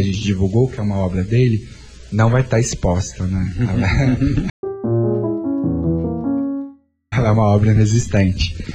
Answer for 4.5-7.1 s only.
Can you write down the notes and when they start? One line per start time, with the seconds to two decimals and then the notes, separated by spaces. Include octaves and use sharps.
4.63 G4
4.84 A#2
5.03 G#3
5.23 E4
5.44 C#4
5.64 E2
5.84 E3
6.04 A#3
6.24 C#4